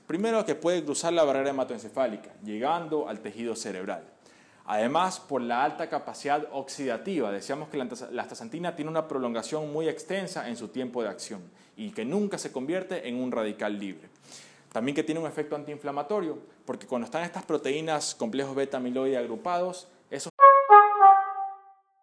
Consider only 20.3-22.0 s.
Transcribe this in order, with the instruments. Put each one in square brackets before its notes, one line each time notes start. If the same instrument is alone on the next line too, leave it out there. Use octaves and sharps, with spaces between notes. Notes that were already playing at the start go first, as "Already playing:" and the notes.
[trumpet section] C#5
G#4
G4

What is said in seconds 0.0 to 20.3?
Primero, que puede cruzar la barrera hematoencefálica, llegando al tejido cerebral. Además, por la alta capacidad oxidativa, decíamos que la astaxantina tiene una prolongación muy extensa en su tiempo de acción y que nunca se convierte en un radical libre. También que tiene un efecto antiinflamatorio, porque cuando están estas proteínas complejos beta-amiloide agrupados, eso